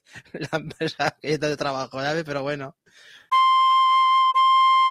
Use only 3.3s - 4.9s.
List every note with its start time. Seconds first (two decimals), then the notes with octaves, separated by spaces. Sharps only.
3.32 C6
4.35 C6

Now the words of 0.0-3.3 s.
la empresa que de trabajo, ¿sabes? Pero bueno.